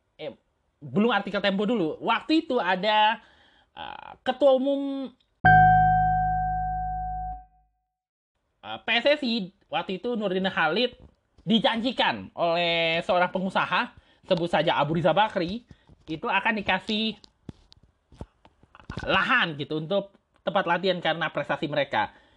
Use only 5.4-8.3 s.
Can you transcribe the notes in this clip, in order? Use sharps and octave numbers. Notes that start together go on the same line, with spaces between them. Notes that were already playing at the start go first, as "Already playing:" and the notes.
G#1 F#5 G6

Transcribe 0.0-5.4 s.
eh, belum artikel Tempo dulu. Waktu itu ada uh, ketua umum